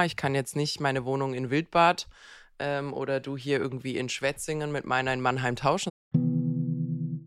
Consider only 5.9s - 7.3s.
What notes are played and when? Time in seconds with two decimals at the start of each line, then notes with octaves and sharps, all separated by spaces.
6.14 C3 D#3 E3 B3